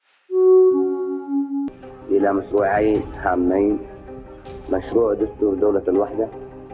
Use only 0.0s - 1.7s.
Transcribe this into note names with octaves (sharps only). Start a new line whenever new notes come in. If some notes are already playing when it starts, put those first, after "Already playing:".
F#4
C#4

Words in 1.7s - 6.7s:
إلى مشروعين هامين مشروع دستور دولة الوحدة